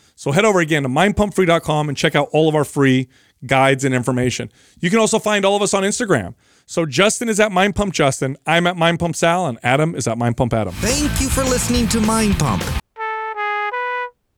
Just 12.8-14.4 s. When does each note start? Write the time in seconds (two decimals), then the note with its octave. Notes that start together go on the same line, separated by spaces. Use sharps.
12.99 A4
13.35 G#4
13.72 B4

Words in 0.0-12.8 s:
So head over again to mindpumpfree.com and check out all of our free guides and information. You can also find all of us on Instagram. So Justin is at Mind Pump Justin, I'm at Mind Pump Sal, and Adam is at Mind Pump Adam. Thank you for listening to Mind Pump.